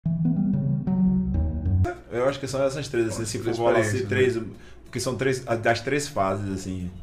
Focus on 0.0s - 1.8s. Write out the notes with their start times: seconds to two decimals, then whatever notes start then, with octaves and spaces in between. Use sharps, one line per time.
0.06 E3
0.25 B3
0.36 G3
0.53 C#3
0.87 F#3
1.06 C2
1.34 D#2
1.65 F#2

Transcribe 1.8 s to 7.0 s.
né? Eu acho que são essas três, assim, se for falar assim, três. Porque são três, das três fases, assim.